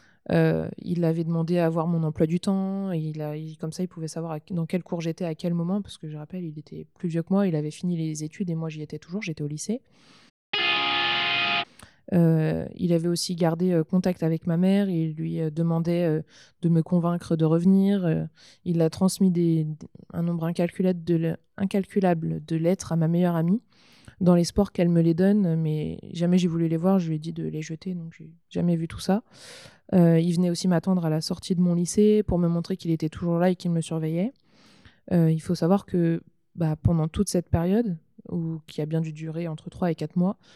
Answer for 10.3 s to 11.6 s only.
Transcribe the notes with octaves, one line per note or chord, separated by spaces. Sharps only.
F4 G#4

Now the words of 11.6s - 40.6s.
Euh, il avait aussi gardé euh, contact avec ma mère. Il lui euh, demandait de me convaincre de revenir. il a transmis des, un nombre incalculable de, incalculable de lettres à ma meilleure amie dans l'espoir qu'elle me les donne, mais jamais j'ai voulu les voir, je lui ai dit de les jeter, donc j'ai jamais vu tout ça. Euh, il venait aussi m'attendre à la sortie de mon lycée pour me montrer qu'il était toujours là et qu'il me surveillait. Euh, il faut savoir que bah, pendant toute cette période, ou qui a bien dû durer entre 3 et 4 mois